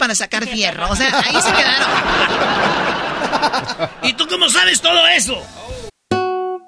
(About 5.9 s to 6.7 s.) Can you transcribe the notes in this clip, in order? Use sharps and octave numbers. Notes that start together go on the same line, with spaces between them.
F#4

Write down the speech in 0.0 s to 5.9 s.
para sacar fierro? O sea, ahí se quedaron. ¿Y tú cómo sabes todo eso?